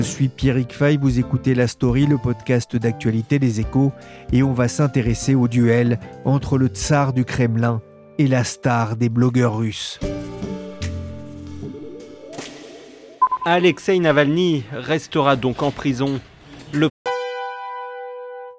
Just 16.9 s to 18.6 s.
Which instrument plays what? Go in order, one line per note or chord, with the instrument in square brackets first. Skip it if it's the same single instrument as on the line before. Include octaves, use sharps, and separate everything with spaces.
[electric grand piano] B4 G5 B5